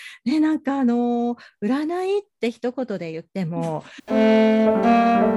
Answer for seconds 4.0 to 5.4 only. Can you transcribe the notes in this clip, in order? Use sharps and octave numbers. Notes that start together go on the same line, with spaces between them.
A3 C4
A3
G3
A#3
G3
A3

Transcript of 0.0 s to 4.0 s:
ね、なんかあの、占いって一言で言っても、